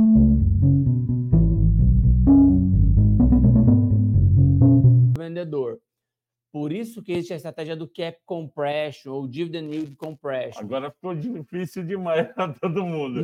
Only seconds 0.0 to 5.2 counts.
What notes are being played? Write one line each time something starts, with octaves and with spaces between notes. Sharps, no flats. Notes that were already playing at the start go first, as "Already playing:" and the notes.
Already playing: A3
C#2
F#1
C#3
B2
B2
G#1 E3
G#1
B1
B1
F#1 C#4
F#2
G#1
G#2
B1 B3
B3
B2 G#3
A3
G#2 B3
G#2
F#1
C#3
B2 C#4
B2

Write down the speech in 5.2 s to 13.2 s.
vendedor. Por isso que existe a estratégia do cap compression ou dividend yield compression. Agora ficou difícil demais para todo mundo.